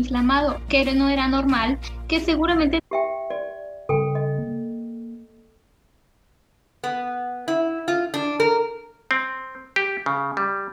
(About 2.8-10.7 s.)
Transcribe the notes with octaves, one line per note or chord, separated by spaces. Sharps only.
G4 E5 G5
D5
C#3 G3 C4 A4 G5
D#5
A#3
B3
E4
F4
D4
A#4
C4
G4
C#3
G3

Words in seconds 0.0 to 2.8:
inflamado, que no era normal, que seguramente